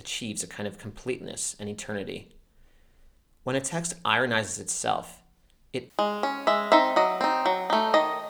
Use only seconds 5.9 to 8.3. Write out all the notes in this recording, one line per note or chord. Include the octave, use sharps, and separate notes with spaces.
G#3
C#4
G#3 E5
C4 D#4 E5
F#3 D#5
C4 D#4
F#3
A3 D#4
D#3 D#5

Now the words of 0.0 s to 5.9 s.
achieves a kind of completeness and eternity. When a text ironizes itself, it